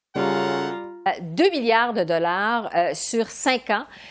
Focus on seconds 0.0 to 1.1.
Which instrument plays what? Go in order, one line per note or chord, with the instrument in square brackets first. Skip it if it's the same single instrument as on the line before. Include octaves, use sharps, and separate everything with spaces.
[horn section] F#2 A4 F#5 [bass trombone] C#3 [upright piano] G3 [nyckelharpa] F4 A#5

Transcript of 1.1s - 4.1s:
2 milliards de dollars sur cinq ans